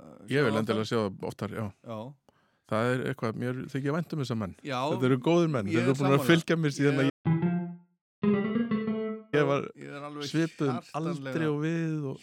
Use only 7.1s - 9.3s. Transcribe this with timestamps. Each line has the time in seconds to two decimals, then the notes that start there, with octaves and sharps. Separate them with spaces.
7.27 E3
7.42 F3
8.23 G#3
8.34 G3
8.44 A3
8.55 A#3
8.71 A3
8.87 A3